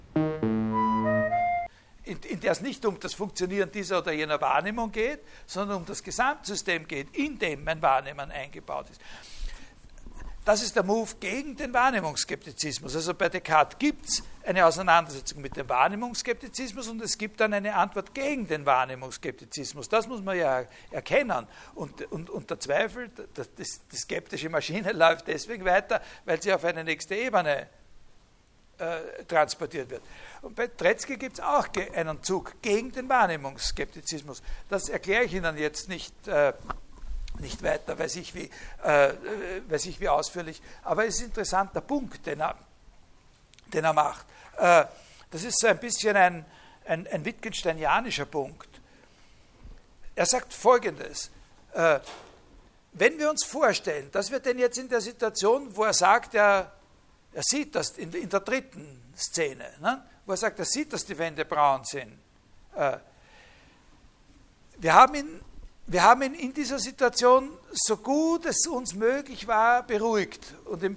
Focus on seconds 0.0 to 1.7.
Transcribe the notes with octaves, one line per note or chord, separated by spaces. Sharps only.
D#3
A2
B5
D#5
F5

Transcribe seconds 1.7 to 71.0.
in, in der es nicht um das Funktionieren dieser oder jener Wahrnehmung geht, sondern um das Gesamtsystem geht, in dem mein Wahrnehmen eingebaut ist. Das ist der Move gegen den Wahrnehmungsskeptizismus. Also bei Descartes gibt es eine Auseinandersetzung mit dem Wahrnehmungsskeptizismus und es gibt dann eine Antwort gegen den Wahrnehmungsskeptizismus. Das muss man ja erkennen. Und, und, und der Zweifel, das, die skeptische Maschine läuft deswegen weiter, weil sie auf eine nächste Ebene äh, transportiert wird. Und bei Tretzky gibt es auch einen Zug gegen den Wahrnehmungsskeptizismus. Das erkläre ich Ihnen jetzt nicht. Äh, nicht weiter, weiß ich wie, äh, weiß ich wie ausführlich. Aber es ist ein interessanter Punkt, den er, den er macht. Äh, das ist so ein bisschen ein, ein, ein Wittgensteinianischer Punkt. Er sagt Folgendes. Äh, wenn wir uns vorstellen, dass wir denn jetzt in der Situation, wo er sagt, er, er sieht das in, in der dritten Szene, ne, wo er sagt, er sieht, dass die Wände braun sind. Äh, wir haben ihn wir haben ihn in dieser Situation, so gut es uns möglich war, beruhigt und ihm